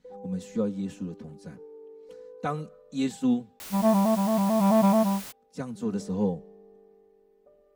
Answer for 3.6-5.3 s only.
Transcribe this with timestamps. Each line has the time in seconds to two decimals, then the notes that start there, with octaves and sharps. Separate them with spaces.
3.72 G3
3.83 A3
3.94 G3
4.05 A3
4.16 G3
4.27 A3
4.38 G3
4.49 A3
4.60 G3
4.71 A3
4.82 G3
4.93 A3
5.04 G3